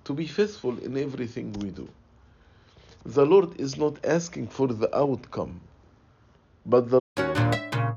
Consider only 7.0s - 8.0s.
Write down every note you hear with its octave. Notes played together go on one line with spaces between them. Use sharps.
D#2 C#4 F#4
D#2 A#2 D4
E5
A#2 C#3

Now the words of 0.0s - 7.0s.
to be faithful in everything we do. The Lord is not asking for the outcome, but the